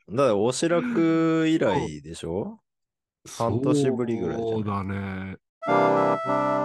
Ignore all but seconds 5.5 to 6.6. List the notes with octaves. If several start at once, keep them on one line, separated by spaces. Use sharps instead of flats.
E5
C3 E3 G3 A#3 D4 F5
E5
C3 G3 D4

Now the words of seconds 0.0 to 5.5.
だから、おしらく以来でしょ？半年ぶりぐらいじゃんそうだね。